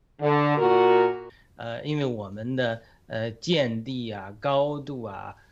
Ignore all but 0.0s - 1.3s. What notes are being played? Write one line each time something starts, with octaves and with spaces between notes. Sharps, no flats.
D3
A#2 F#4 A#4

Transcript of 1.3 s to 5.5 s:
呃，因为我们的呃见地啊、高度啊，